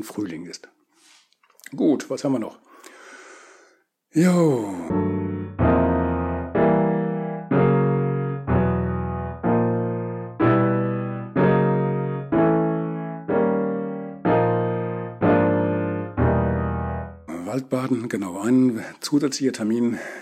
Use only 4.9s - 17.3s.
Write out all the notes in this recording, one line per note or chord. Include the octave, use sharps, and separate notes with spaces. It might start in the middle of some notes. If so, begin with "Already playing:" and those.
Already playing: G2 D#3 F#3 A3
E2 C3 F3 A#3 D#4
E3 G3 A#3
C#3 F#3 A#3
E2 B2 F#3 B3
A#2 F3 A#3 D#4
B2 G3 B3 E4
C#3 F#3 A#3 D#4
E3 A3 C#4 E4
D#3 G3 A#3 C#4
A#2 F3 A#3 D#4
G#2 F3 A#3 D4 F4
E2 B2 G3 A#3 D#4